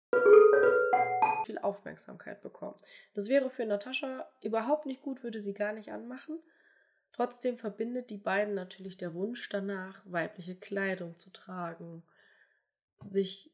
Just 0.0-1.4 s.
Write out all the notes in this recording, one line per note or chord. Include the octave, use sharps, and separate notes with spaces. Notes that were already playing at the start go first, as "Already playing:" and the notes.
B4
G#4
A4
C#5
B4
F#5
A5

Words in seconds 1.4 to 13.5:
viel Aufmerksamkeit bekommen. Das wäre für Natascha überhaupt nicht gut, würde sie gar nicht anmachen. Trotzdem verbindet die beiden natürlich der Wunsch danach, weibliche Kleidung zu tragen, sich